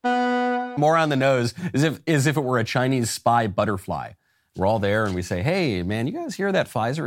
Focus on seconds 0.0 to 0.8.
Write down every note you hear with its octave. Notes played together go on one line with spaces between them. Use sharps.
B3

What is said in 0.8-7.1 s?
more on the nose is if, is if it were a Chinese spy butterfly. We're all there and we say, hey, man, you guys hear that Pfizer